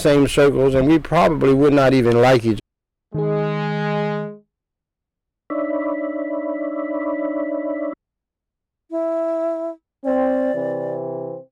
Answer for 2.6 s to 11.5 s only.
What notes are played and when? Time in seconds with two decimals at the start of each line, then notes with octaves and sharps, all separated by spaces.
3.14 D#3 G#3 G#4
5.50 D4 D#4 C#5 D5 E5 B5
8.91 E4
10.05 C4 D5
10.55 C3 E3 C4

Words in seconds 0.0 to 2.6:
same circles, and we probably would not even like each